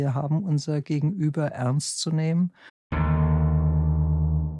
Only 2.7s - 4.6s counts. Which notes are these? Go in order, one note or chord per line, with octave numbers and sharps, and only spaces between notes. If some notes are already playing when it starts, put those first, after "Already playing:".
D#2 D3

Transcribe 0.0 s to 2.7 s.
Wir haben unser Gegenüber ernst zu nehmen